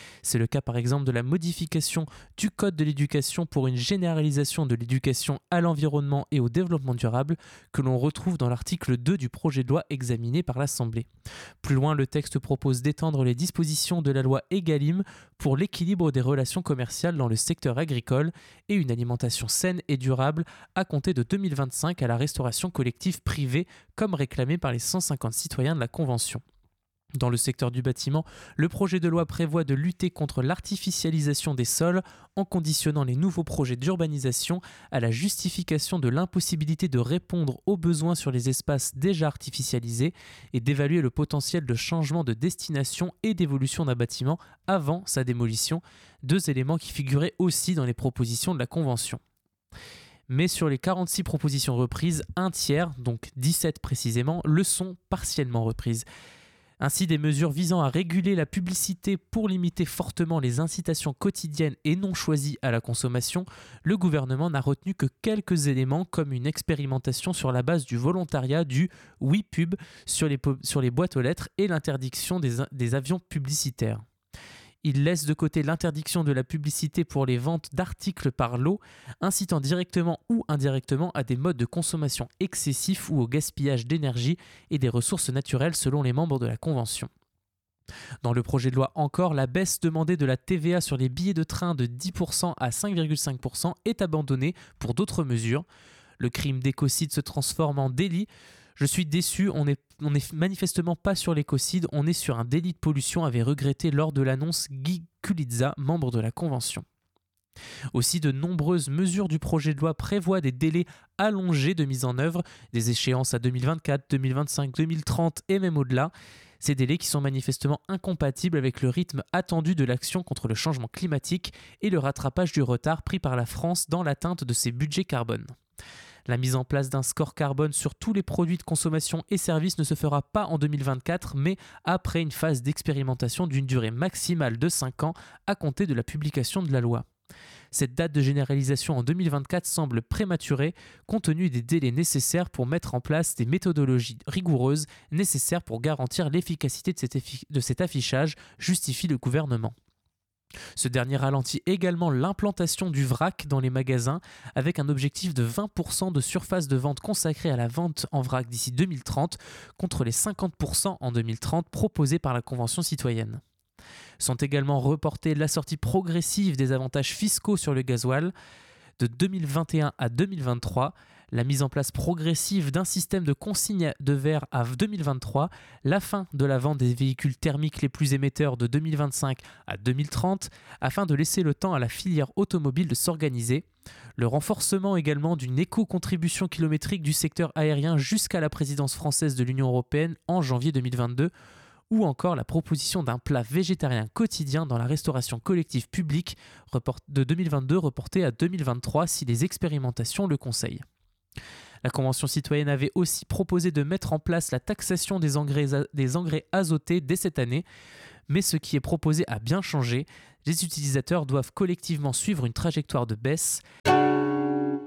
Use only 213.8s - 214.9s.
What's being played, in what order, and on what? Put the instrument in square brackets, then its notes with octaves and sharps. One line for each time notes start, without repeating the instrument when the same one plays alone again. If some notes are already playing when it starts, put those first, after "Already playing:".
[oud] C#3 D4 F#4